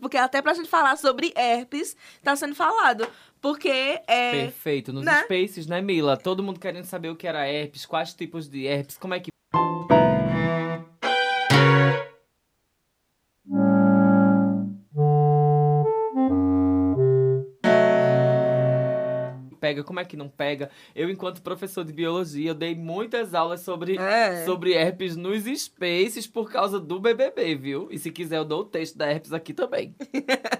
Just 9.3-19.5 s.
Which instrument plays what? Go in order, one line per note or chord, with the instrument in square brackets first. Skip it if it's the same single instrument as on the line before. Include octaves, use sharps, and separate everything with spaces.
[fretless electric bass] E3 F3 [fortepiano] A5 C6
[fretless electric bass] C2 A2 D#3 [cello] F3 [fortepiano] B3 E4 A#5
[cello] E3
[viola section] B4 G5
[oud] C#3 F#4 [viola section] A#4 B4 C#5
[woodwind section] A2 G3 A3 C#4
[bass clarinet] D3
A4
C4
F#2
C3
[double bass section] C3 [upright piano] F#3 A3 [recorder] D#5